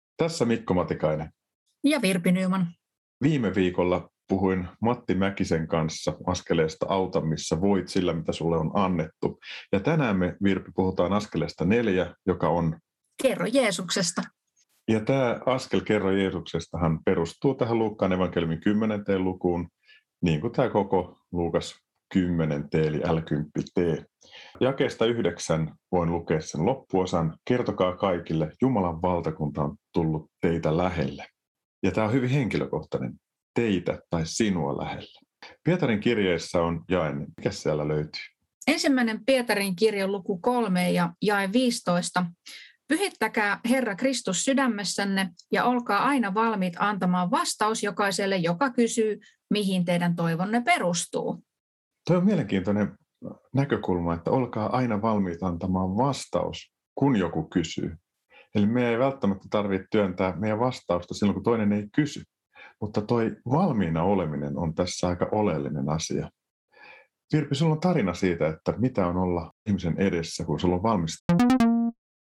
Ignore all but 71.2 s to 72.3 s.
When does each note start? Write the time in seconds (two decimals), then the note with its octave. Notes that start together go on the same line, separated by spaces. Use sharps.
71.29 F3
71.39 B3
71.50 C4
71.60 A#3